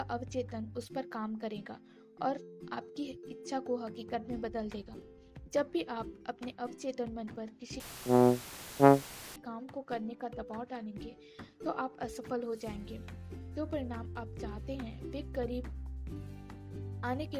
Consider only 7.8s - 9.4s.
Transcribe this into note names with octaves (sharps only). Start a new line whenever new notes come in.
B2
C#3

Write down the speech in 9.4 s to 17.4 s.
काम को करने का दबाव डालेंगे तो आप असफल हो जाएँगे। जो परिणाम आप चाहते हैं, वे करीब आने के